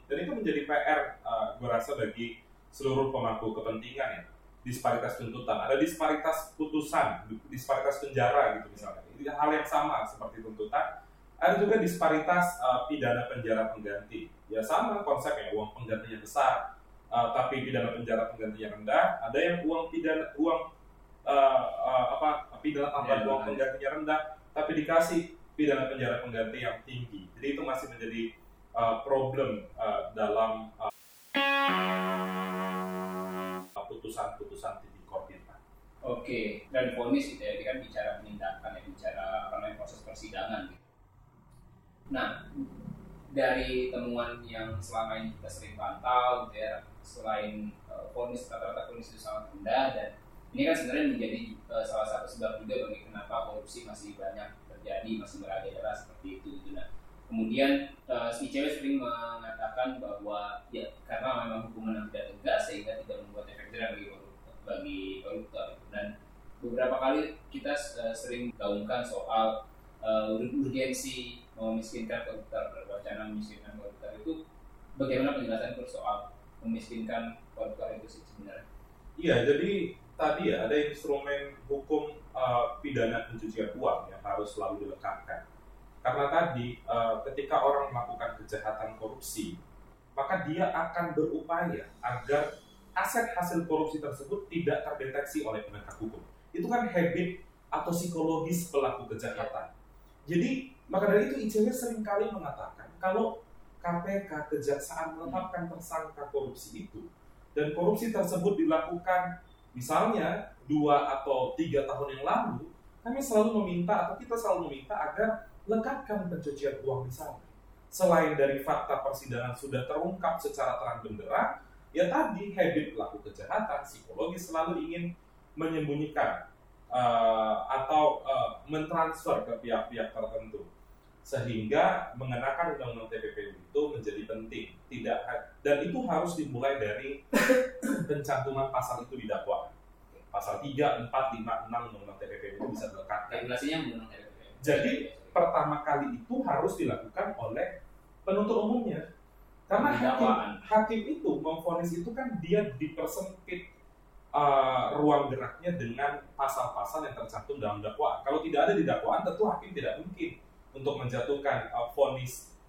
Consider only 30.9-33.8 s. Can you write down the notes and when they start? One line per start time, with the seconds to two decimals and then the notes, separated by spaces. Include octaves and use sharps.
31.36 C#4
31.68 F#2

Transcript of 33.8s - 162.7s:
putusan-putusan uh, Oke, dan ponis gitu ya, kan bicara penindakan ya, bicara apa namanya proses persidangan gitu. Nah, dari temuan yang selama ini kita sering pantau gitu ya, selain uh, ponis rata-rata ponis itu sangat rendah dan ini kan sebenarnya menjadi uh, salah satu sebab juga bagi kenapa korupsi masih banyak terjadi, masih merajalela seperti itu gitu. Nah, kemudian uh, si cewek sering mengatakan bahwa ya karena memang hukuman yang tidak tegas sehingga tidak membuat efek jerah bagi bagi koruptor dan beberapa kali kita uh, sering gaungkan soal uh, urgensi memiskinkan koruptor wacana memiskinkan koruptor itu bagaimana penjelasan soal memiskinkan koruptor itu sebenarnya? Iya, jadi tadi ya ada instrumen hukum uh, pidana pencucian uang yang harus selalu dilengkapkan. Karena tadi uh, ketika orang melakukan kejahatan korupsi, maka dia akan berupaya agar aset hasil korupsi tersebut tidak terdeteksi oleh penegak hukum. Itu kan habit atau psikologis pelaku kejahatan. Jadi, maka dari itu ICW sering kali mengatakan kalau KPK kejaksaan menetapkan tersangka korupsi itu dan korupsi tersebut dilakukan misalnya dua atau tiga tahun yang lalu, kami selalu meminta atau kita selalu meminta agar lekatkan pencucian uang di sana. Selain dari fakta persidangan sudah terungkap secara terang benderang, ya tadi habit pelaku kejahatan psikologis selalu ingin menyembunyikan uh, atau uh, mentransfer ke pihak-pihak tertentu sehingga mengenakan undang-undang TPPU itu menjadi penting tidak dan itu harus dimulai dari pencantuman pasal itu di dakwaan pasal 3, 4, 5, 6 undang-undang TPPU itu bisa dilekatkan. Regulasinya menurut RPP. Jadi, Pertama kali itu harus dilakukan oleh penuntut umumnya. Karena hakim, hakim itu memvonis itu kan dia dipersempit uh, ruang geraknya dengan pasal-pasal yang tercantum dalam dakwaan. Kalau tidak ada di dakwaan, tentu hakim tidak mungkin untuk menjatuhkan uh, vonis